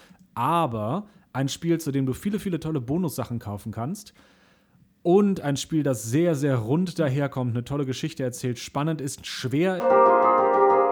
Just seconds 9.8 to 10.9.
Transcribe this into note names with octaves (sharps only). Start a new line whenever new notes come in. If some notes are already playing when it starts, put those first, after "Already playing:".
Already playing: A#3 D4 C5
G4 A#4
F4 G#4
F4 G#4
G4 A#4
G4 A#4
G#4 C5